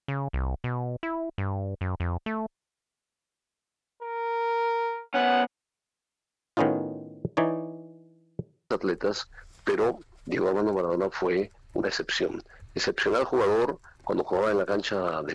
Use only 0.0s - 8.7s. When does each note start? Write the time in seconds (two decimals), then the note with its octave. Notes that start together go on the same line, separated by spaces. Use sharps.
0.08 C#3
0.33 C2
0.64 B2
1.03 E4
1.38 G2
1.81 F#2
2.00 F2
2.26 A3
4.02 A#4
5.14 B3 C#4 F#5
6.57 A2 D#3 B3 C#4 D#4 F4
7.37 E3 D#4 C#5 D5